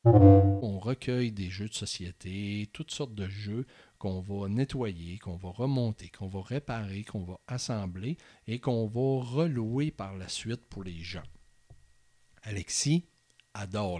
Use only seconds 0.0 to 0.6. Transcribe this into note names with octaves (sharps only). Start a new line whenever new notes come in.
A#2
G#2
G2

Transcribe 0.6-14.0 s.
on recueille des jeux de société, toutes sortes de jeux qu'on va nettoyer, qu'on va remonter, qu'on va réparer, qu'on va assembler et qu'on va relouer par la suite pour les gens. Alexis adore